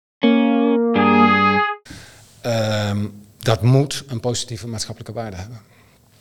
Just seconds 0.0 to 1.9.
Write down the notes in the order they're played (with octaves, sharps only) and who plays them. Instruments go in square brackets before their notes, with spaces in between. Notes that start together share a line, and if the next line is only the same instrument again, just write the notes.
[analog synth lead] A#3 [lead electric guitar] C#4
[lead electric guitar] G2 D4 [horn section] G#4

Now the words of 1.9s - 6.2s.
ehm, dat moet een positieve maatschappelijke waarde hebben.